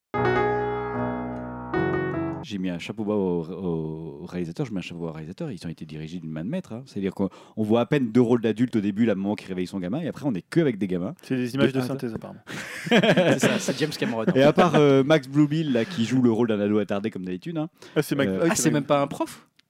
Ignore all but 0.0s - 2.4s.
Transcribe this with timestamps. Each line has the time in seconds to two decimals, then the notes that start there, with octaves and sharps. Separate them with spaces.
0.14 B1 B2 G#4
0.25 F#4
0.36 G#4
0.94 B1 B2
1.73 F#1 F#2 C#3 E3 F#4
1.93 F#4
2.14 E4